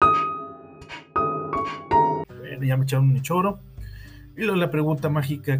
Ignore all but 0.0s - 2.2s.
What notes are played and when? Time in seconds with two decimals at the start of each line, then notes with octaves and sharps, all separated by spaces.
0.02 D#6
1.16 D#6
1.53 C#6
1.91 A#5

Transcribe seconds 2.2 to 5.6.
Bueno, ya me echaron un choro. Y luego la pregunta mágica